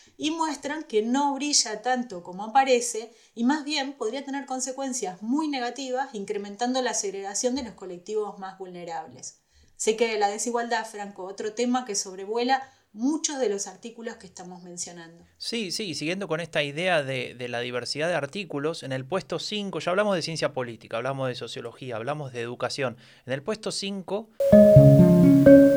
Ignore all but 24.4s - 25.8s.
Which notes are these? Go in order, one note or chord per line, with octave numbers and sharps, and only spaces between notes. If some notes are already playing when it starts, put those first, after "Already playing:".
Already playing: C#5
G#3 D#5
C#3
F3
C#4
C#4 C#5